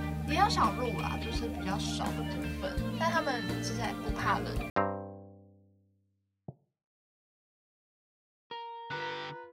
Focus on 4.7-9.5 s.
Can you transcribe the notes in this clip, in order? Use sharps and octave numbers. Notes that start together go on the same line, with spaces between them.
G2 C4 A#5
A#4
D3 F4 G4 B4 A#5 F#6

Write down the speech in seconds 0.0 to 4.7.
也有小鹿啦，就是比较少的部分。但他们其实还不怕冷，